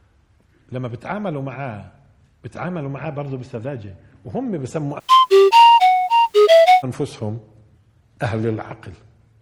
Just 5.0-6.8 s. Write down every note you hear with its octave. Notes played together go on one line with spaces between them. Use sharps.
C6
G4
A#5
F#5
A#5
G#4
E5
F#5